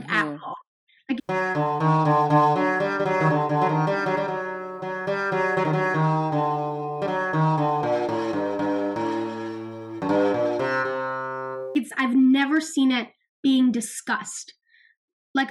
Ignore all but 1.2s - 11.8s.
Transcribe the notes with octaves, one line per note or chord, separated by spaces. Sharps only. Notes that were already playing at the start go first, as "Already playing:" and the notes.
F#3
D3
D#3
D3
D3
F#3
G3
G3
F#3
D#3
D3
D3
F#3
D#3
G3
F#3
G3
F#3
F#3
G3
F#3
F#3
D#3
F#3
D#3
D3
G3
F#3
D#3
D3
A#2
A2
G2
G2
A2
F#2
G2
A#2
C3
C3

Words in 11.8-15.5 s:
it's I've never seen it being discussed. Like